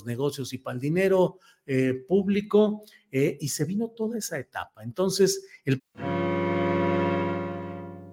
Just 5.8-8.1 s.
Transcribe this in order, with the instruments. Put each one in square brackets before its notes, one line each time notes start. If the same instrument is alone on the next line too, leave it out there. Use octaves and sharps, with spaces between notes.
[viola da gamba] G2 C#3 F3